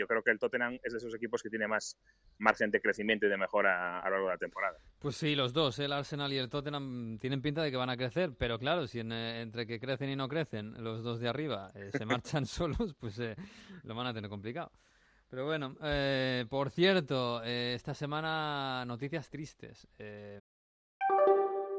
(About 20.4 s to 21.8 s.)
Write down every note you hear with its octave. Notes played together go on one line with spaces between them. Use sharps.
G5
G4
D5
G4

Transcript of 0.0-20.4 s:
Yo creo que el Tottenham es de esos equipos que tiene más margen de crecimiento y de mejora a lo largo de la temporada. Pues sí, los dos, el Arsenal y el Tottenham, tienen pinta de que van a crecer, pero claro, si entre que crecen y no crecen, los dos de arriba eh, se marchan solos, pues eh, lo van a tener complicado. Pero bueno, eh, por cierto, esta semana noticias tristes.